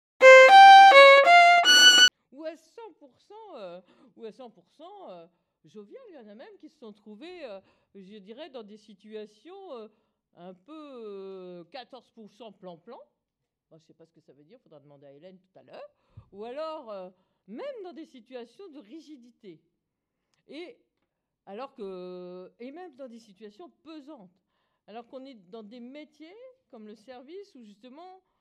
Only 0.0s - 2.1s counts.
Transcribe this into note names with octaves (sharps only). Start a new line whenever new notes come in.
C5
G5
C#5
F5
F#6